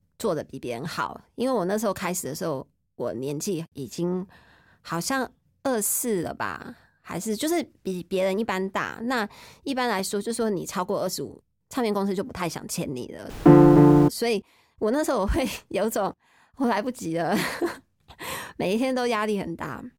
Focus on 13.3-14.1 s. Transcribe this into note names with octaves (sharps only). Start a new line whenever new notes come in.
D3 F3
D3 F3